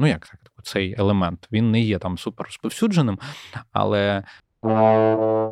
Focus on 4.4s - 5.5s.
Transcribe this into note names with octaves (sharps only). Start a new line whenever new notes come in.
A2
A2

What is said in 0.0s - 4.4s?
Ну, як тактику, цей елемент. Він не є там супер розповсюдженим, але